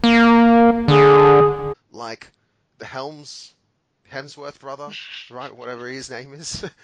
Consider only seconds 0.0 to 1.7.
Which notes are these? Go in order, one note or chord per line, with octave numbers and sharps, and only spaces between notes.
A#3
D3 G#4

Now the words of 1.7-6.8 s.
like the Helms, Hemsworth brother, right? Whatever his name is.